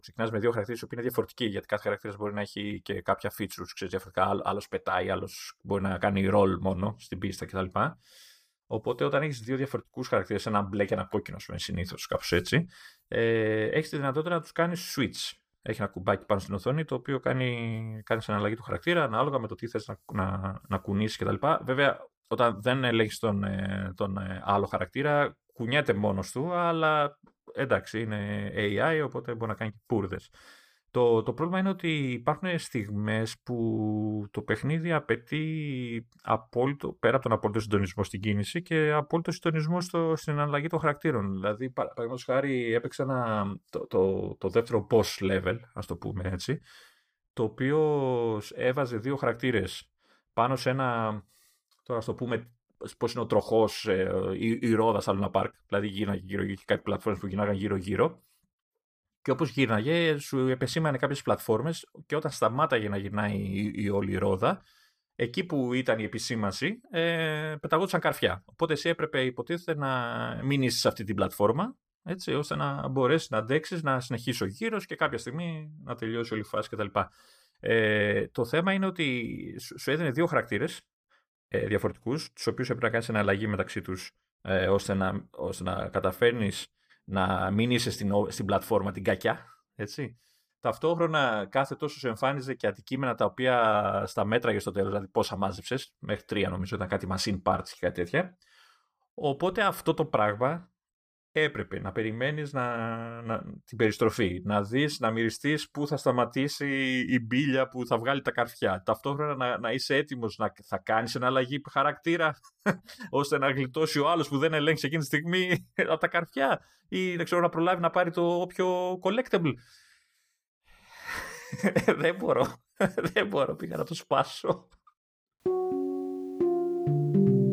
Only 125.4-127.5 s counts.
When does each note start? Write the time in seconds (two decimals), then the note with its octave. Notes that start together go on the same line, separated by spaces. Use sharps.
125.46 F#4
125.72 C#4
126.40 F4
126.87 D3
127.14 G3
127.27 C3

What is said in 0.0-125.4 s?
Ξεκινάς με δύο χαρακτήρες που είναι διαφορετικοί, γιατί κάθε χαρακτήρας μπορεί να έχει και κάποια features ξέρεις, διαφορετικά. Άλλος πετάει, άλλος μπορεί να κάνει role μόνο στην πίστα κτλ. Οπότε όταν έχεις δύο διαφορετικούς χαρακτήρες, ένα μπλε και ένα κόκκινο, συνήθως κάπως έτσι, ε, έχεις τη δυνατότητα να τους κάνεις switch. Έχει ένα κουμπάκι πάνω στην οθόνη το οποίο κάνει κάνεις αναλλαγή του χαρακτήρα ανάλογα με το τι θες να, να, να κουνήσεις κτλ. Βέβαια, όταν δεν ελέγχεις τον, ε, τον ε, άλλο χαρακτήρα, κουνιέται μόνος του, αλλά εντάξει, είναι AI, οπότε μπορεί να κάνει και πούρδες. Το, το πρόβλημα είναι ότι υπάρχουν στιγμές που το παιχνίδι απαιτεί απόλυτο, πέρα από τον απόλυτο συντονισμό στην κίνηση και απόλυτο συντονισμό στο, στην αναλλαγή των χαρακτήρων. Δηλαδή, παραδείγματος χάρη, έπαιξα ένα, το, το, το δεύτερο boss level, ας το πούμε έτσι, το οποίος έβαζε δύο χαρακτήρες πάνω σε ένα, τώρα ας το πούμε, πώς είναι ο τροχός, ε, η, η ρόδα σε ένα πάρκ. Δηλαδή γύρναγε γύρω-γύρω και κάτι πλατφόρμες που γυρνάγαν γύρω-γύρω. Και όπως γύρναγε, σου επεσήμανε κάποιες πλατφόρμες και όταν σταμάταγε να γυρνάει η, η όλη η ρόδα, εκεί που ήταν η επισήμαση, ε, πεταγόντουσαν καρφιά. Οπότε εσύ έπρεπε, υποτίθεται, να μείνεις σε αυτή την πλατφόρμα, έτσι, ώστε να μπορέσεις να αντέξεις, να συνεχίσει ο γύρος και κάποια στιγμή να τελειώσει όλη η φάση κτλ. Ε, το θέμα είναι ότι σου έδινε δύο χαρακτήρες ε, διαφορετικούς, τους οποίους έπρεπε να κάνεις ένα αλλαγή μεταξύ τους ε, ώστε, να, ώστε να καταφέρνεις να μην είσαι στην, στην πλατφόρμα την κακιά, έτσι. Ταυτόχρονα κάθε τόσο σου εμφάνιζε και αντικείμενα τα οποία στα μέτρα στο τέλος, δηλαδή πόσα μάζεψες, μέχρι τρία νομίζω ήταν κάτι machine parts και κάτι τέτοια. Οπότε αυτό το πράγμα έπρεπε να περιμένεις να, να, την περιστροφή, να δεις, να μυριστείς πού θα σταματήσει η μπίλια που θα βγάλει τα καρφιά. Ταυτόχρονα να, να είσαι έτοιμος να θα κάνεις ένα αλλαγή χαρακτήρα ώστε να γλιτώσει ο άλλος που δεν ελέγξει εκείνη τη στιγμή από τα καρφιά ή να ξέρω να προλάβει να πάρει το όποιο collectible. δεν μπορώ. δεν μπορώ. Πήγα να το σπάσω.